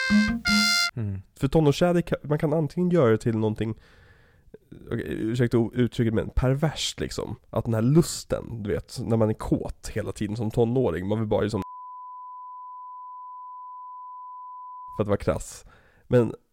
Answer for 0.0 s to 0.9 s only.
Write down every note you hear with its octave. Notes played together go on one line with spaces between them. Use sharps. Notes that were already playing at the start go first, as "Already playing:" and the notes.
Already playing: C5
G#3
A#3
G#3 F5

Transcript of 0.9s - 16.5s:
Mm. För tonårskärlek, man kan antingen göra det till någonting okej, Ursäkta uttrycket men perverst liksom. Att den här lusten, du vet, när man är kåt hela tiden som tonåring. Man vill bara liksom För att vara krass. Men